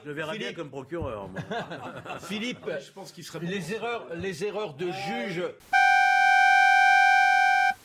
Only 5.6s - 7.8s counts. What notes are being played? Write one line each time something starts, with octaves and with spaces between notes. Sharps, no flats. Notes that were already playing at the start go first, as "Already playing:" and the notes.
F#5 G5